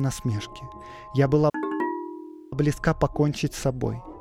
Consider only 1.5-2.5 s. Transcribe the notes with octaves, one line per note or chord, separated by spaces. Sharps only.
D#4
G4
D#4
F4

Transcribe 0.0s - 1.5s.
насмешки. Я была